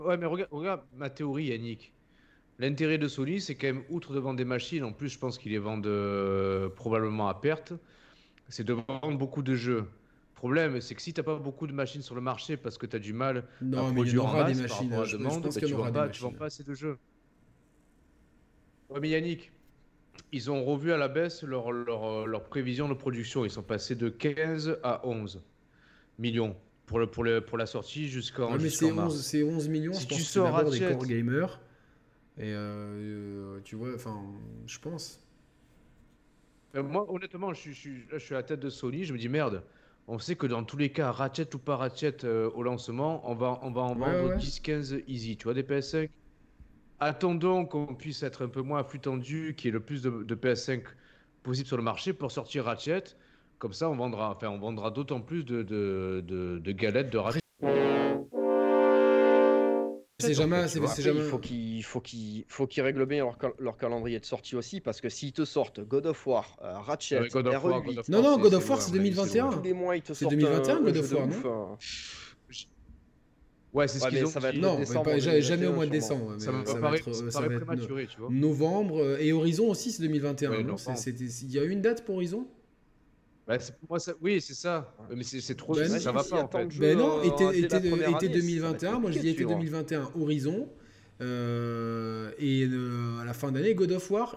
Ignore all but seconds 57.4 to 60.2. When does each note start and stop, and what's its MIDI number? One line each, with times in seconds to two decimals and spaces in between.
57.62 58.18 35
57.62 58.18 41
57.62 58.18 46
57.62 58.18 49
58.35 59.97 58
58.35 59.97 62
58.35 59.97 67
58.35 59.97 72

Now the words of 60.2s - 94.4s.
c'est jamais, c'est jamais... Il faut qu'ils, faut qu'ils, faut qu'ils règlent bien leur, calendrier de sortie aussi, parce que s'ils te sortent God of War, euh, Ratchet, God of War, non non, God of War, c'est 2021. Tous les mois, ils te sortent. C'est 2021, God of War, non Ouais, c'est ce qu'ils ont. Ça va être non, pas, jamais au mois de décembre. Ça, ça, va, être, ça va être prématuré, tu vois. Novembre euh, et Horizon aussi, c'est 2021. Il y a une date pour Horizon bah, moi, ça... Oui, c'est ça. Mais c'est trop. Ben, ça va pas en fait. Ben non, été, été, été 2021. Moi, je dis été 2021 Horizon. Euh, et euh, à la fin d'année, God of War.